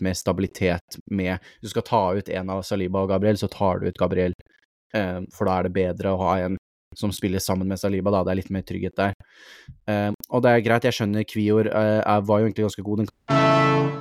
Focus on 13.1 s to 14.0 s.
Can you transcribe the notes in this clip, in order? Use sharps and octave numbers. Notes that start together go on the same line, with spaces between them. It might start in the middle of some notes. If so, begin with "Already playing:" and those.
F2 C#3 E3 A3 A4 E5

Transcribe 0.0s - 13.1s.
mer stabilitet med du skal ta ut en av Saliba og Gabriel, så tar du ut Gabriel, eh, for da er det bedre å ha en som spiller sammen med Saliba, da. Det er litt mer trygghet der. Eh, og det er greit, jeg skjønner Kvior eh, var jo egentlig ganske god den